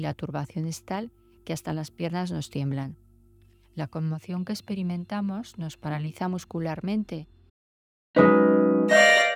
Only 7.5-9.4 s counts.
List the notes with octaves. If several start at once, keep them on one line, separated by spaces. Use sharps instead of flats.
F#3 G#3 C#4 D#4 B4
D5 D#5 F5 G6 A#6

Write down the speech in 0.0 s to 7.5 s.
la turbación es tal que hasta las piernas nos tiemblan. La conmoción que experimentamos nos paraliza muscularmente,